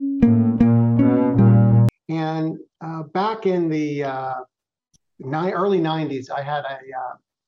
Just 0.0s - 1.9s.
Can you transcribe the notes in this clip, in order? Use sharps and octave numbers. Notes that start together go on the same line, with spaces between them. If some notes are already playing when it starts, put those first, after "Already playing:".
Already playing: C#4
A2 A#3
A#2 A#3
B2 C#4
A#2 G3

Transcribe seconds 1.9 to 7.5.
And uh, back in the uh, ni- early 90s i had a uh,